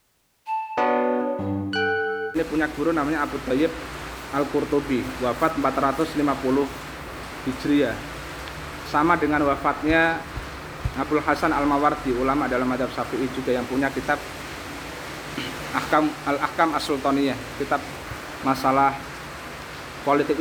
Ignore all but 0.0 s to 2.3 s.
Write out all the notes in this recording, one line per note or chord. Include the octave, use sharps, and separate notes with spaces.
A5
B3 D4 F#4 C#5
G2 D4
A4 G5 F#6